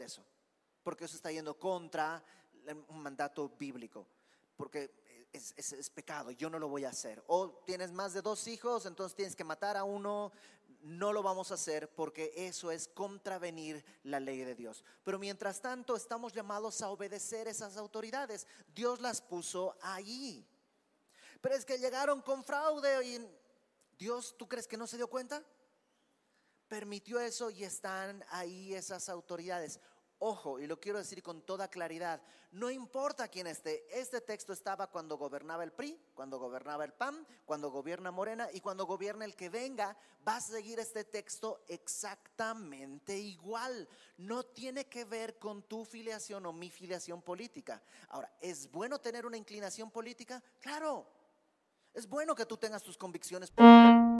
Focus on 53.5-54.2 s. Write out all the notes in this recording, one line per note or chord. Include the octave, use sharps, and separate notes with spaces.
A#3